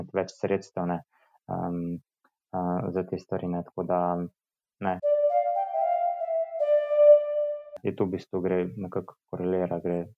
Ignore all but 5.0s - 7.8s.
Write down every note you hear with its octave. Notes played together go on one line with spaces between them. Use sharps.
D5
F5
G5
E5
F5
E5
D5